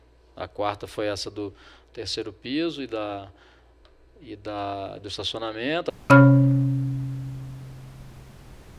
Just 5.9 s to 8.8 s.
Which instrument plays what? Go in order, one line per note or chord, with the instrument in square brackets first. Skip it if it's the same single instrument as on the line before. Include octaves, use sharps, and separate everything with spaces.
[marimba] C3 C#4 C#5 B5 F6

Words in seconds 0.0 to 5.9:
A quarta foi essa do terceiro piso e da e da, do estacionamento.